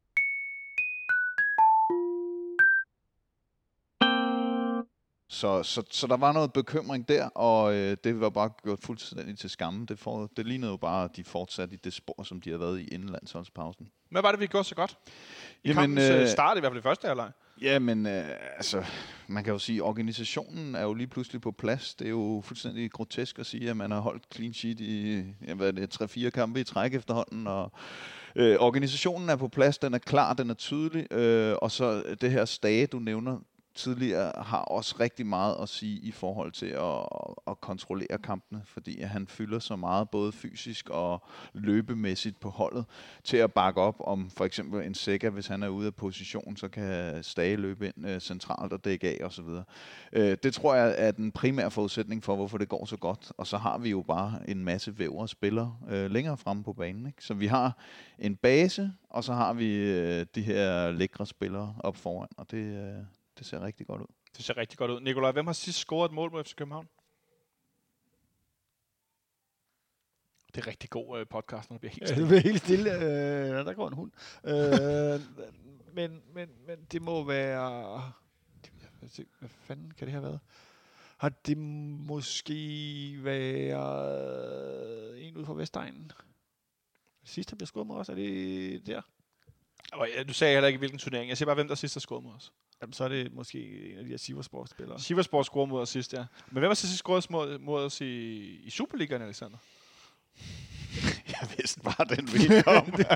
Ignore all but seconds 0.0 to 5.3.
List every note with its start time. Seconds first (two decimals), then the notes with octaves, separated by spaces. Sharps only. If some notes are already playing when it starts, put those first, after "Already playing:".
0.17 C#7
0.78 D#7
1.09 F#6
1.38 G#6
1.58 A5
1.90 F4
2.59 G6
4.01 A#3 C4 G5